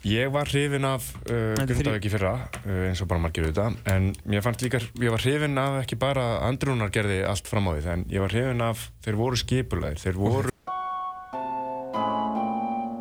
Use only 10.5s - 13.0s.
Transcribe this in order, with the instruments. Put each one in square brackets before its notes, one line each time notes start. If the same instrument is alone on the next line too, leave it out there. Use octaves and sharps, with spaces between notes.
[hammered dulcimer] F#5 [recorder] C#6
[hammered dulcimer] C3 [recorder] A5
[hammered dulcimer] A2 G#3 C#4 [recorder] B5
[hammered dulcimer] A#2 [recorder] G5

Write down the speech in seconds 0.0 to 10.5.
Ég var hrifin af uh, Þetta Grindavík í fyrra, uh, eins og bara margir auðvitað, en mér fannst líka, ég var hrifin af ekki bara að Andrúnar gerði allt fram á því, en ég var hrifin af, þeir voru skipulegir, þeir voru...